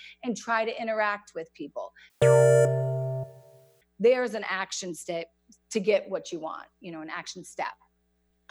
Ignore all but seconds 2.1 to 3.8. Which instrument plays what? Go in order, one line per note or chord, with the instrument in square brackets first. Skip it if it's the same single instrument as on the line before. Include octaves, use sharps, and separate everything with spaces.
[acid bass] C3 [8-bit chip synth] A#4 D5